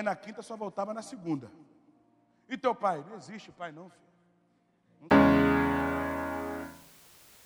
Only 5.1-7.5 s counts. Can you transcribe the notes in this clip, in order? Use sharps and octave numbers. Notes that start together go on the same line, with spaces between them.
E2 C#3 G#3 C#4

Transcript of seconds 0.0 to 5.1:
na quinta, só voltava na segunda. E teu pai? Não existe pai, não, filho. Não